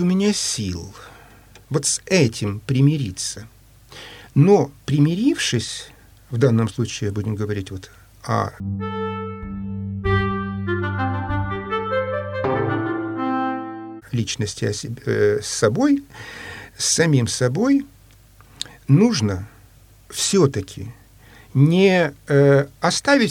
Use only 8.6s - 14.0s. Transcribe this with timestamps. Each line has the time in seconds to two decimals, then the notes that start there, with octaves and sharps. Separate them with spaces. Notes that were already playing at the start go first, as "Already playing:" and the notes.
Already playing: G2
8.81 A4
9.42 G2
10.05 G2 G4
10.67 F4
10.82 D4
10.98 C4
11.13 D4
11.29 G2 D4
11.50 G4
11.71 A4
11.92 C5
12.12 D5
12.33 C5
12.44 C3
12.50 G4
12.53 A2 A4
12.69 D4
12.85 F4
13.16 C4